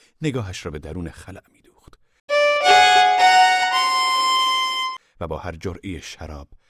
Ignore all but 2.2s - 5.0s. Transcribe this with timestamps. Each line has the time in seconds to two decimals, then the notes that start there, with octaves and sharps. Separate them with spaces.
2.30 D5
2.63 G#4 F#5
3.19 F#5 A#5
3.73 C6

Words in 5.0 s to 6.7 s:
و با هر جرعه شراب